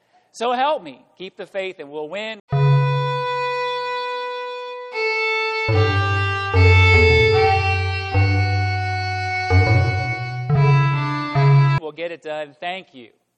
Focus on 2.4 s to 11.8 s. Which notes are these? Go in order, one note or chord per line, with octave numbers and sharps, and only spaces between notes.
C#3 B4
A4
A2
G2 G4
F#2 A4
E2
B2
A2
G2
F#2 G4
G2 F#4
F#2
G2
A2
B2
D3
C#3 E4
D4
C#3 E4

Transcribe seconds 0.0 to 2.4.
So help me. Keep the faith, and we'll win.